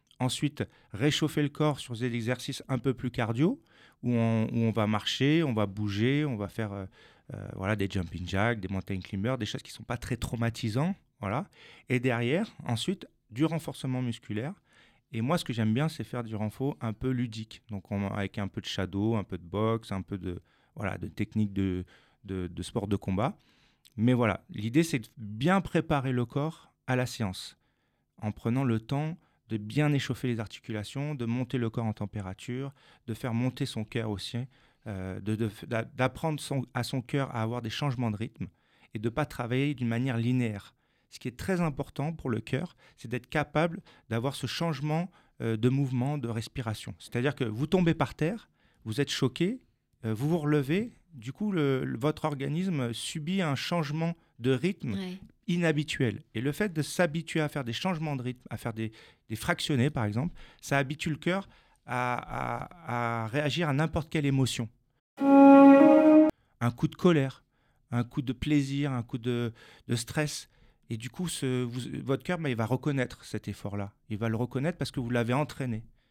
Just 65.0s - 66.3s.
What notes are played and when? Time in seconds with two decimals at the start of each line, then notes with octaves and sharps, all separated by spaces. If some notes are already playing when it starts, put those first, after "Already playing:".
65.22 C#4
65.79 D#4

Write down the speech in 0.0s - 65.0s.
Ensuite, réchauffer le corps sur des exercices un peu plus cardio, où on, va marcher, on va bouger, on va faire euh, euh, voilà, des jumping jacks, des mountain climbers, des choses qui ne sont pas très traumatisants. Voilà. Et derrière, ensuite, du renforcement musculaire. Et moi, ce que j'aime bien, c'est faire du renfort un peu ludique. Donc, avec un peu de shadow, un peu de boxe, un peu de, voilà, de technique de, de, de sport de combat. Mais voilà, l'idée, c'est de bien préparer le corps à la séance en prenant le temps de bien échauffer les articulations, de monter le corps en température, de faire monter son cœur aussi, euh, d'apprendre à son cœur à avoir des changements de rythme et de ne pas travailler d'une manière linéaire. Ce qui est très important pour le cœur, c'est d'être capable d'avoir ce changement euh, de mouvement, de respiration. C'est-à-dire que vous tombez par terre, vous êtes choqué, euh, vous vous relevez, du coup, votre organisme subit un changement de rythme inhabituel. Et le fait de s'habituer à faire des changements de rythme, à faire des, fractionnés, par exemple, ça habitue le cœur à, réagir à n'importe quelle émotion.